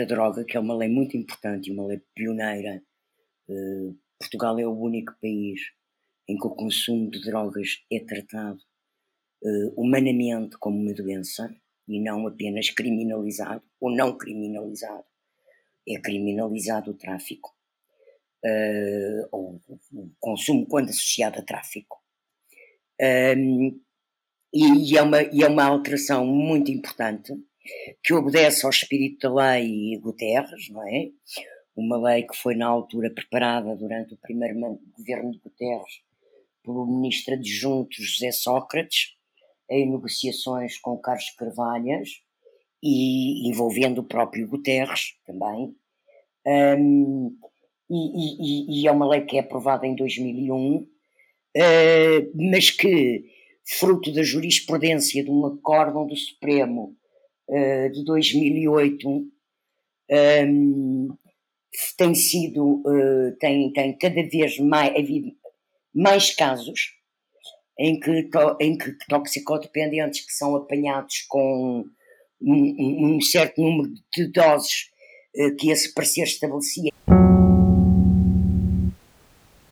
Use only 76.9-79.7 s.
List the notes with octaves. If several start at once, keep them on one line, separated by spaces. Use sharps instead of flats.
D1 F2 F#3